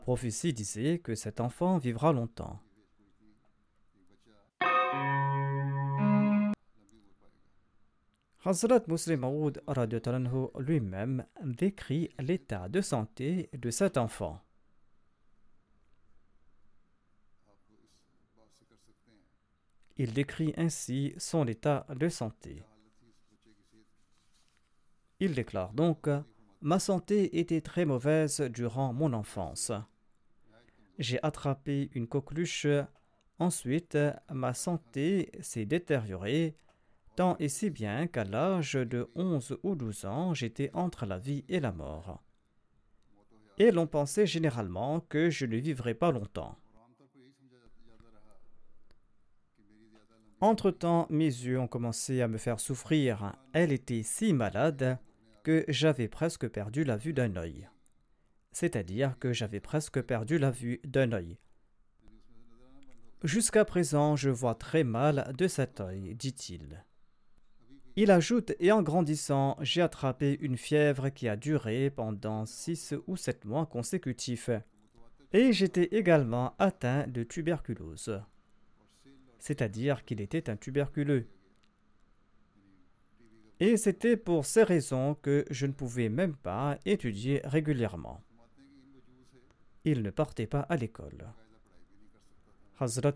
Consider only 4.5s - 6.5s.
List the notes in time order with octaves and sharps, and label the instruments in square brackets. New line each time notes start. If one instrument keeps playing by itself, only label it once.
[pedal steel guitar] F#4 C5 D#6
C#3
[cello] G#3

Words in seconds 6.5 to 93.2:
Hazrat Muslim Maud lui-même décrit l'état de santé de cet enfant. Il décrit ainsi son état de santé. Il déclare donc Ma santé était très mauvaise durant mon enfance. J'ai attrapé une coqueluche. Ensuite, ma santé s'est détériorée, tant et si bien qu'à l'âge de 11 ou 12 ans, j'étais entre la vie et la mort. Et l'on pensait généralement que je ne vivrais pas longtemps. Entre-temps, mes yeux ont commencé à me faire souffrir. Elle était si malade que j'avais presque perdu la vue d'un œil. C'est-à-dire que j'avais presque perdu la vue d'un œil. Jusqu'à présent, je vois très mal de cet œil, dit-il. Il ajoute Et en grandissant, j'ai attrapé une fièvre qui a duré pendant six ou sept mois consécutifs. Et j'étais également atteint de tuberculose. C'est-à-dire qu'il était un tuberculeux. Et c'était pour ces raisons que je ne pouvais même pas étudier régulièrement. Il ne partait pas à l'école. Hazrat